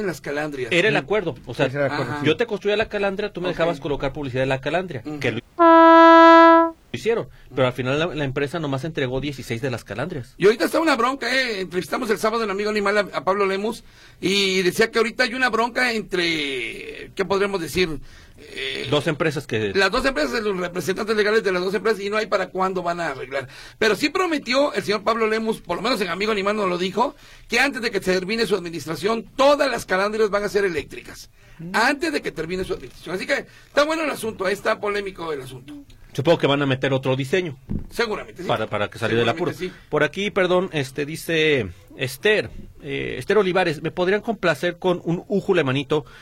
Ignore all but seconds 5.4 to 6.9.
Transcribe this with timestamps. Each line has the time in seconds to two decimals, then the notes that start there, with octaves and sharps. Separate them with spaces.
5.61 E4